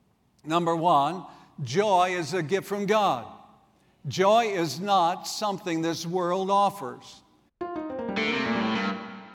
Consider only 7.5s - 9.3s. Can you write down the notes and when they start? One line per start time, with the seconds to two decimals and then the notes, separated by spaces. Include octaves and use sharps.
7.61 F4
7.76 D#4
7.90 C4
7.99 A#3
8.09 G3
8.17 D3 A3
8.27 A#3
8.32 C3 A3
8.45 A#2 A3
8.55 G3
8.61 A2 A3
8.74 G2 A#3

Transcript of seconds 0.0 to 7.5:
Number one, joy is a gift from God. Joy is not something this world offers.